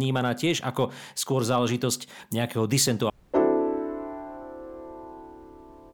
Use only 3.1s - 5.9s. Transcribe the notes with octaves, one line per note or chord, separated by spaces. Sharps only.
C4 D4 E4 F#4 A4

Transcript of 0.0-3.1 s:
vnímaná tiež ako skôr záležitosť nejakého disentu